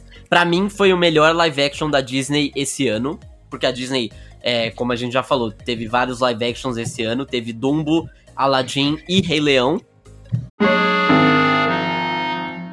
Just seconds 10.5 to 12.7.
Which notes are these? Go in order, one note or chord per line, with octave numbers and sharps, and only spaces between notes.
F#3 G#3 D4 G#4 C#5
G#1 A#4
F3 D#4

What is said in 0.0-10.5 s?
Para mim, foi o melhor live action da Disney esse ano. Porque a Disney, é, como a gente já falou, teve vários live actions esse ano. Teve Dumbo, Aladdin e Rei Leão.